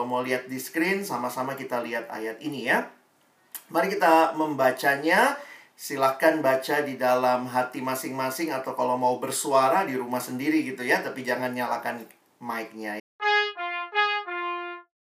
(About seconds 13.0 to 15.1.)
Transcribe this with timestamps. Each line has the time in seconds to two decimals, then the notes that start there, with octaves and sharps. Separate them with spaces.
13.21 G#4
13.57 F4
13.92 G#4
14.27 F4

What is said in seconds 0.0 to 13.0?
mau lihat di screen sama-sama kita lihat ayat ini ya. Mari kita membacanya. Silahkan baca di dalam hati masing-masing atau kalau mau bersuara di rumah sendiri gitu ya. Tapi jangan nyalakan mic-nya